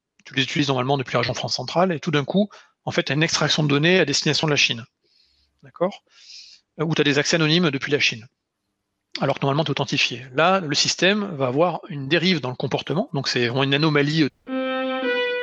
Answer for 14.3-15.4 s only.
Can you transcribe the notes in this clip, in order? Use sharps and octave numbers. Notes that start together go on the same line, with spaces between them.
C4
B4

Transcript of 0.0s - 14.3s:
tu les utilises normalement depuis la région France centrale, et tout d'un coup, en fait, tu as une extraction de données à destination de la Chine. D'accord? Ou tu as des accès anonymes depuis la Chine alors que normalement tu es authentifié. Là, le système va avoir une dérive dans le comportement, donc c'est une anomalie euh,